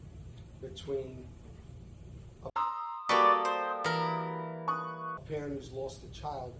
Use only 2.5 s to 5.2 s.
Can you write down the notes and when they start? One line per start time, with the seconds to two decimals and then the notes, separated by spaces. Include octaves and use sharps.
2.56 A#5 C6 D#6 E6
3.09 G3 A#3 F#4 G4 A4 B4 D5 C#6
3.45 C5
3.84 E3 E4 A#4
4.68 C#6 D#6 F#6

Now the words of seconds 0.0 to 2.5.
between a